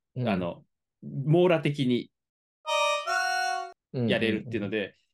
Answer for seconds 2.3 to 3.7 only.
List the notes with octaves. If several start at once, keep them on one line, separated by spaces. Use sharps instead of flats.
D5 D#5 A#5
F#4 F5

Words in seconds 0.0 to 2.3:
うんあ、の、網羅的に